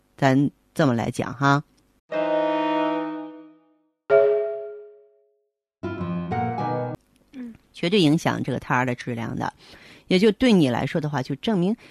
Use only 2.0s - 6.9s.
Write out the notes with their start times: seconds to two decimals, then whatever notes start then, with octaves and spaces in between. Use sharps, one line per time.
2.12 E3 D#4 C5 D#5
4.10 G#4 C#5 E5
5.83 E4 F4
5.98 F2 F3
6.31 A#2 A#3 A4 A#4 F#5
6.58 B2 D#3 B4 D5 G#5